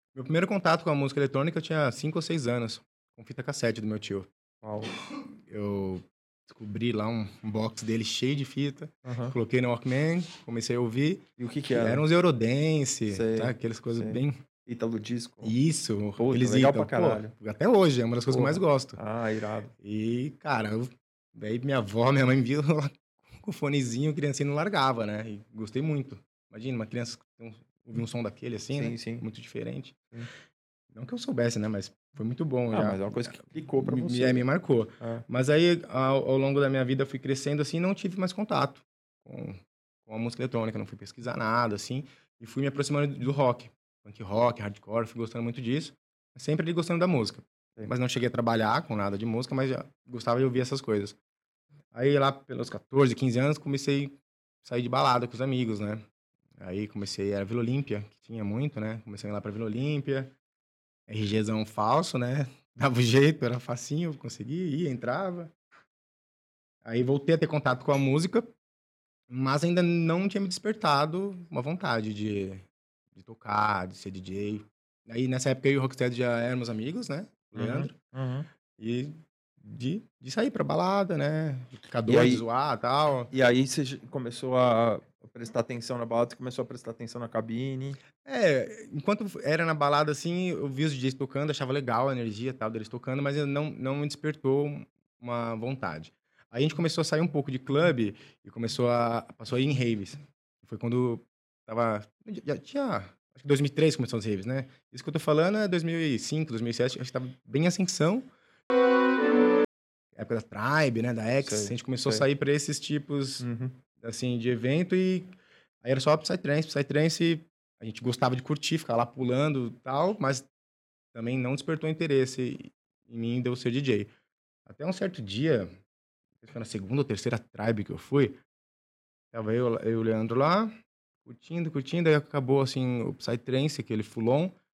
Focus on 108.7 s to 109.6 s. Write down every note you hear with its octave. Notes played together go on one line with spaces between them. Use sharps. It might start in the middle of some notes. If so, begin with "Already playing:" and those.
Already playing: C4 F#4 B4
F#3 B3 D4 A4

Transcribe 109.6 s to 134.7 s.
Época da Tribe, né? Da X. Sei, a gente começou sei. a sair pra esses tipos Uhum. assim, de evento e aí era só Psytrance, Psytrance, a gente gostava de curtir, ficar lá pulando e tal, mas também não despertou interesse em mim de eu ser DJ. Até um certo dia, se foi na segunda ou terceira tribe que eu fui, tava eu, eu e o Leandro lá, curtindo, curtindo, aí acabou assim o Psytrance, aquele fulon,